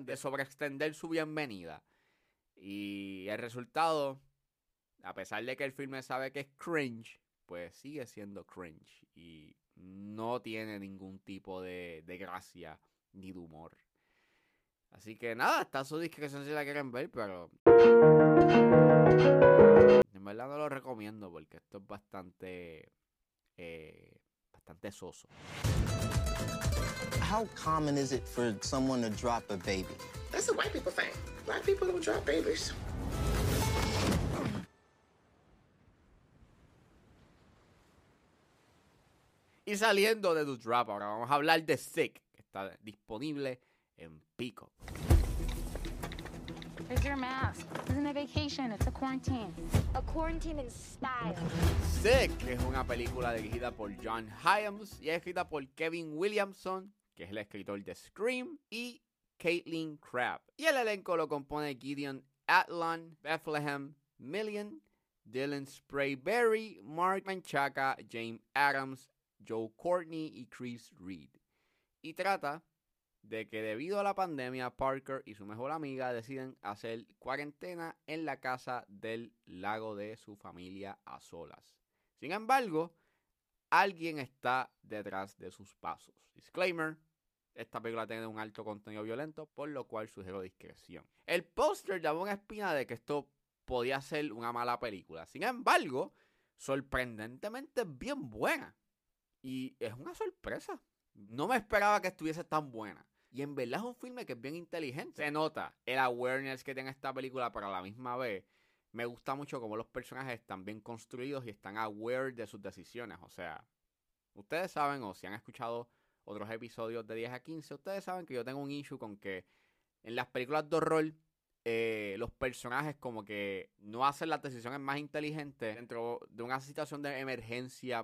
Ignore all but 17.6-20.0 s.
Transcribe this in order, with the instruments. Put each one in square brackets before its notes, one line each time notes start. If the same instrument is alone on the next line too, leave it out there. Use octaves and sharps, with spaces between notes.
[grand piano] F4 [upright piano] A#4
[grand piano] A#3
D#3
D#3
F4
A#3
[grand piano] D#3 [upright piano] B4
[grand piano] D#3
F#4
C#4
[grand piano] B4 [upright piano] C#5
[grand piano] G#3 [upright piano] A#4
[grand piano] F#4 [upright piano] B4